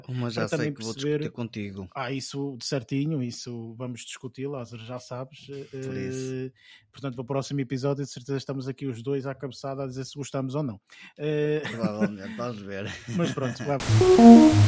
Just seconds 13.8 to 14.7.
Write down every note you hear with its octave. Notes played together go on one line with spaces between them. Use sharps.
A2
F#4
A#3
D#4
G#2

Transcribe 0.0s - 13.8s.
Uma já sei que perceber... vou discutir contigo. Ah, isso de certinho, isso vamos discutir, Lázaro, já sabes. Portanto, para o próximo episódio, de certeza estamos aqui os dois à cabeçada a dizer se gostamos ou não. Uh... Provavelmente, vamos ver. Mas pronto,